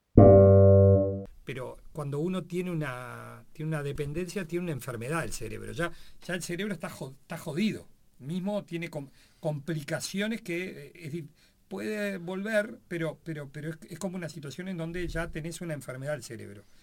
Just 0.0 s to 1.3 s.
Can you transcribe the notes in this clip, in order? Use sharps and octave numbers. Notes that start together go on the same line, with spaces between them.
G2